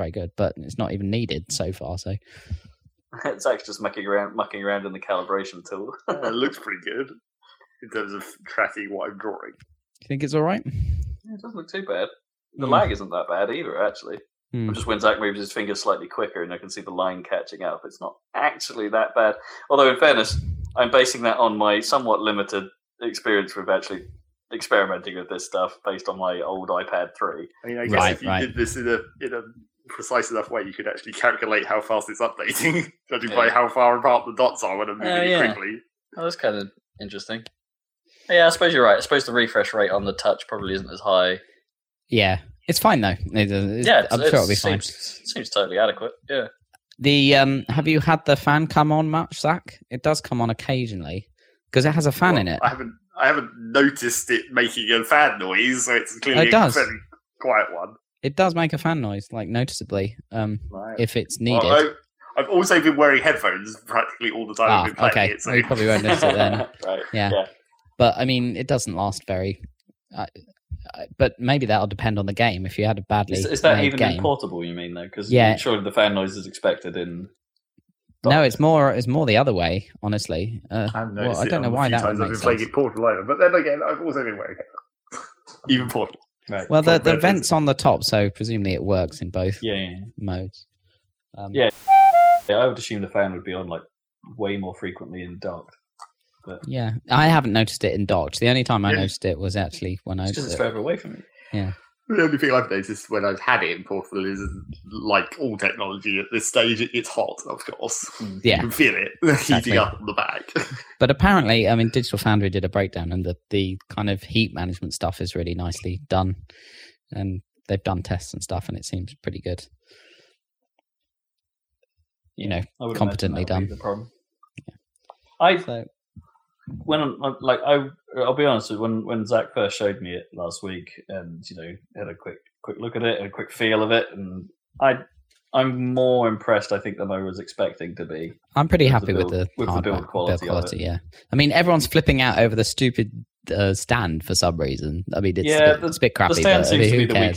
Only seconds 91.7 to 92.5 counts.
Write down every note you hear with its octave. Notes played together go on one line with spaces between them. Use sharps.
G5
F5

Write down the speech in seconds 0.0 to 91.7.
very good. But it's not even needed so far. So it's actually just mucking around, mucking around in the calibration tool. it looks pretty good in terms of tracking what I'm drawing. do you think it's all right? Yeah, it doesn't look too bad. The Hmm. lag isn't that bad either, actually. Hmm. Just when Zach moves his finger slightly quicker and I can see the line catching up, it's not actually that bad. Although, in fairness, I'm basing that on my somewhat limited experience with actually experimenting with this stuff based on my old iPad 3. I mean, I guess Right, if you right. did this in a in a precise enough way, you could actually calculate how fast it's updating, judging by how far apart the dots are when I'm moving Oh, it yeah. quickly. Oh, that's kind of interesting. Yeah, I suppose you're right. I suppose the refresh rate on the touch probably isn't as high. Yeah, it's fine though. It- it's- yeah, it's, I'm sure it'll be it fine. seems, seems totally adequate. Yeah. The um, have you had the fan come on much, Zach? It does come on occasionally because it has a fan in it. I haven't I haven't noticed it making a fan noise, so it's clearly it does. a very quiet one. It does make a fan noise, like noticeably, um, Right. if it's needed. Well, I, I've also been wearing headphones practically all the time Ah, I've been playing okay. it. So Well, you probably won't notice it then. right. Yeah. Yeah. but I mean, it doesn't last very. Uh, uh, but maybe that'll depend on the game. If you had a badly Is, is that even game, in portable? You mean though? Because Yeah. surely the fan noise is expected in. no, it's more it's more the other way. Honestly, uh, I, well, I don't know why few that would times I've make been playing it portable either. But then again, I've also been wearing it. Even portable. Right. Well, the the vents on the top, so presumably it works in both Yeah, yeah, modes. Um, yeah.